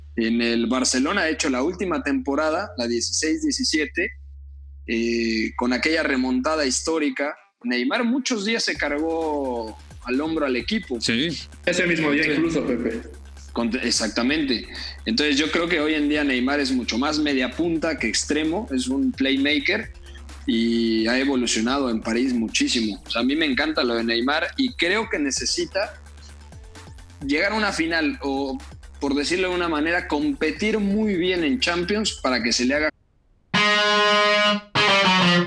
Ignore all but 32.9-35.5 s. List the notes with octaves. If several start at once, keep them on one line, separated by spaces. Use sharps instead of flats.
G#3
G#3
G3
F#3
F3